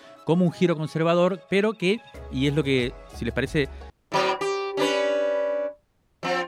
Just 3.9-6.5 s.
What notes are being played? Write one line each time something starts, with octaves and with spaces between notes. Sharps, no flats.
A2 F#3 C4
G4
C#4 D4 B4
F3 C4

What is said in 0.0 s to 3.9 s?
como un giro conservador, pero que, y es lo que, si les parece,